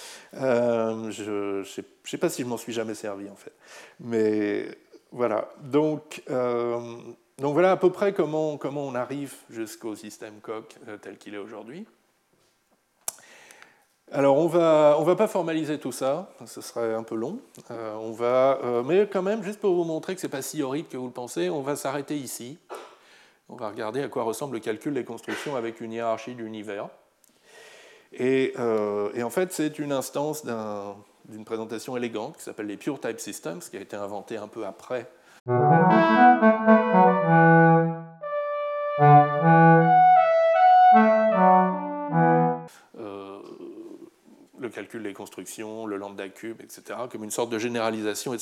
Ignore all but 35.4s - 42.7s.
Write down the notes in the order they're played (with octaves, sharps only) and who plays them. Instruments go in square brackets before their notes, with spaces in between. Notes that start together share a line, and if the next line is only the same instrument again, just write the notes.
[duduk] B2
D3
E3
F#3
[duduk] A3 [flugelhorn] E4
[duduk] A3
B3
A3
[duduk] A3 [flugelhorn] B4
[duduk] F#3
[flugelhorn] D5
[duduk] E3
[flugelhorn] D5
[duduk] D3
E3
[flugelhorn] F#5
E5
F#5
[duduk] A3 [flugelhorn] E5
[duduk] F#3 [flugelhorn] D5
[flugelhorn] D4
[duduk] E3 [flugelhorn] B3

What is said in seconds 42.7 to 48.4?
le calcul des constructions, le lambda cube, etc., comme une sorte de généralisation et de